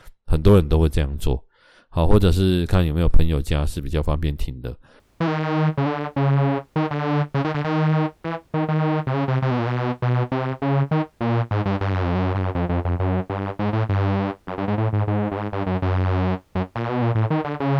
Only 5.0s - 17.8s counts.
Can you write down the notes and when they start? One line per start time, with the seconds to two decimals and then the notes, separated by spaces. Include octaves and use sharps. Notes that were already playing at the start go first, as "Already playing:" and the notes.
5.20 E3
5.27 D#3
5.78 C#3
5.86 D3
6.16 C#3
6.76 D#3
6.91 D3
7.34 C#3
7.45 D#3
7.54 D3
7.64 D#3
8.24 E3
8.54 D#3
8.69 D#3
9.07 C3
9.14 C#3
9.28 C3
9.42 C3
9.51 B2
9.59 A#2
9.67 B2
10.02 B2
10.32 C3
10.62 C#3
10.91 D#3
11.21 A#2
11.51 G#2
11.66 G2
11.81 G2
11.92 F#2
12.03 F2
12.15 F#2
12.35 G2
12.40 F#2
12.55 F2
12.69 F2
12.85 F2
12.99 F#2
13.30 G2
13.59 G#2
13.73 A2
13.89 G2
14.47 F#2
14.58 G2
14.68 G#2
14.78 A2
14.93 G#2
15.07 G#2
15.32 G2
15.37 G#2
15.52 G2
15.66 F#2
15.82 F#2
16.55 F#2
16.75 A#2
16.89 B2
17.02 A#2
17.15 A2
17.30 D#3
17.44 D3
17.60 C#3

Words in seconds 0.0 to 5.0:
很多人都会这样做。好，或者是看有没有朋友家是比较方便停的。